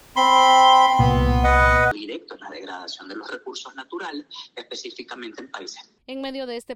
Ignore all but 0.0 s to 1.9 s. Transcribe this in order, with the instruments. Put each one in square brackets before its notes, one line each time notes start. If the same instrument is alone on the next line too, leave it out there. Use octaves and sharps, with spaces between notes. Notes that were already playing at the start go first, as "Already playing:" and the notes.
[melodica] C4 B5 C6
[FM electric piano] C2 A#2 [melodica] B3
[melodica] B4 D#5 F#5